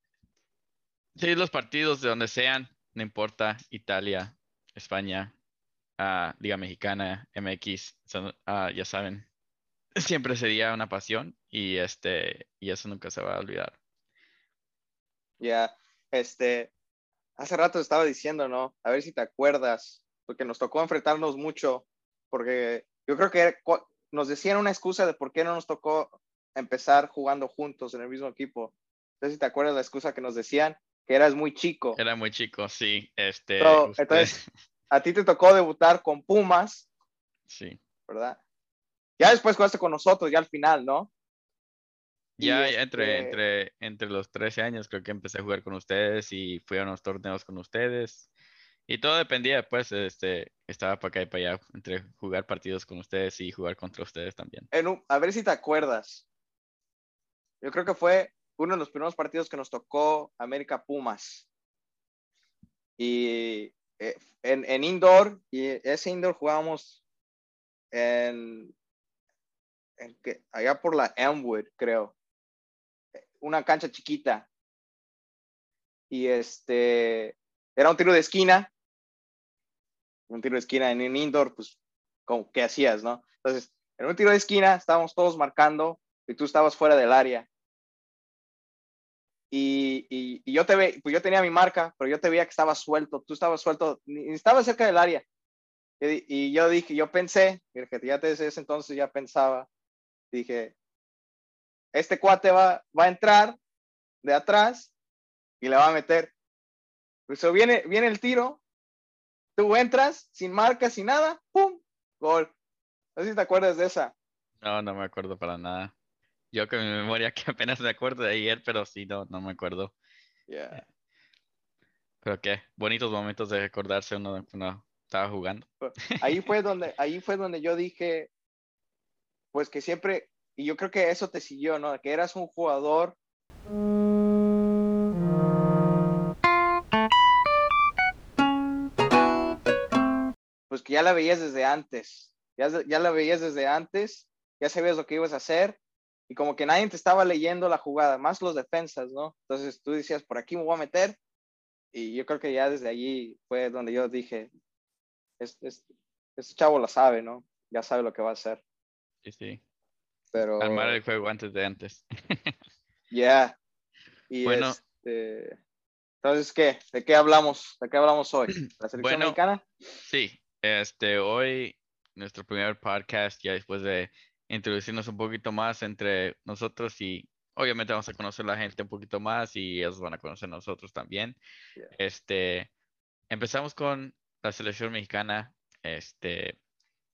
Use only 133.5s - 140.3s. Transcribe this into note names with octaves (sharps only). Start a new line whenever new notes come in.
G#3
D#3 F3
F4
A3
B5
D5
D6
F#5
C#4
C#2 G#4 A#5
B3 D4 E4 F#4 B4 G#5
B4 C#5
A3 C4